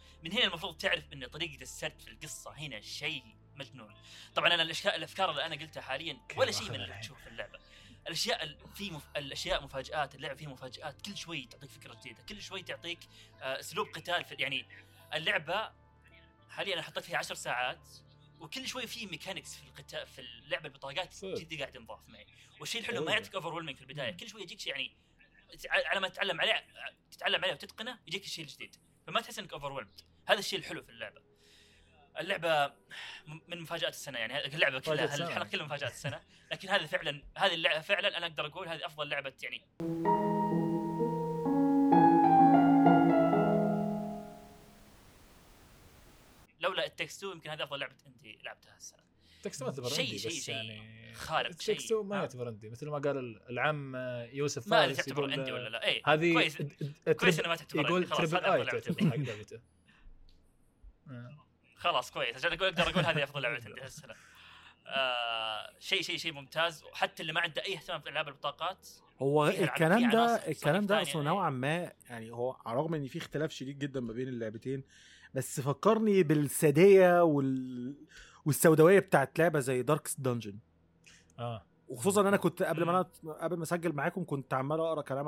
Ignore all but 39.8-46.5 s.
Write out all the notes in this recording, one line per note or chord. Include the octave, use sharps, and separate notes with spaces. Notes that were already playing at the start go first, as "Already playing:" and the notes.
Already playing: E3
G#3 A#5
E3
A#3
C#4
E3 G#5
G5
C#4
F5
E3 F5
E5
G#3 F5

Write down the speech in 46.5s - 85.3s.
لولا التكستو يمكن هذه أفضل لعبة عندي لعبتها السنة. تكستو ما يعتبر شيء- عندي شيء- بس شيء يعني خارق، شيء. تكستو ما؟ يعتبر عندي. مثل ما قال العم يوسف ما ادري تعتبر عندي ولا لا؟ اي هذه كويس. كويس إنه ما تعتبر يقول تربل هذه اي تعتبر. حق لعبته. خلاص كويس. عشان أقول أقدر أقول هذه أفضل لعبه عندي هالسنه آه شيء شيء شيء ممتاز. وحتى اللي ما عنده أي اهتمام في ألعاب البطاقات هو الكلام ده الكلام ده أصلا يعني. نوعا ما يعني هو على الرغم إن في اختلاف شديد جدا ما بين اللعبتين بس فكرني بالسادية وال والسوداوية بتاعت لعبة زي داركست دنجن آه. وخصوصا ان أنا كنت قبل ما أنا قبل ما أسجل معاكم كنت عمال أقرأ كلام